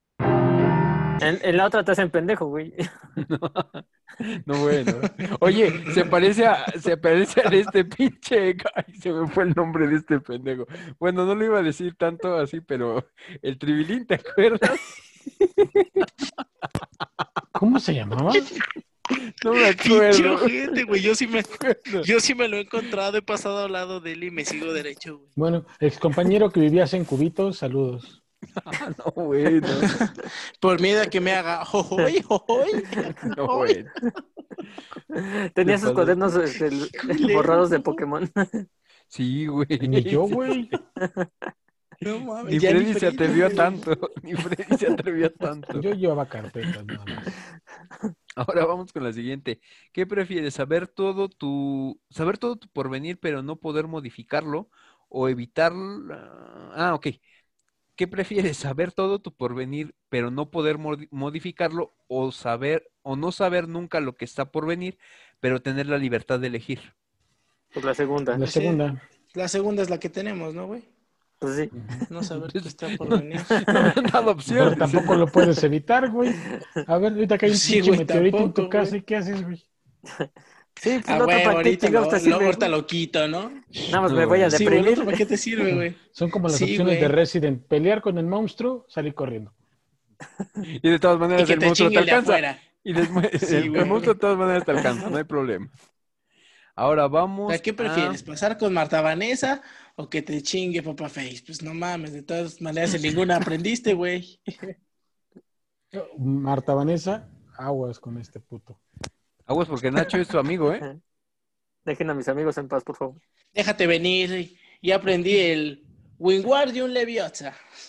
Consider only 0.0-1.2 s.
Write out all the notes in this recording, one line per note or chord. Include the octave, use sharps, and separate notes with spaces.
C2 C3 F3 D#4 G4
D#2 D#3 G3